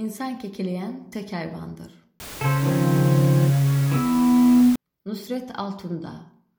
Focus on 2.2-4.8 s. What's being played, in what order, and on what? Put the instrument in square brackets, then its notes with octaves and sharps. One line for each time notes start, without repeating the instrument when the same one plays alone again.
[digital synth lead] C#3 [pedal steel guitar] A4 C5
[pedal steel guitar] D#3 F3 C4
[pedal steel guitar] E3 E4 E6 [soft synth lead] B3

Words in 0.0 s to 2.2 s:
İnsan kekeleyen tek hayvandır.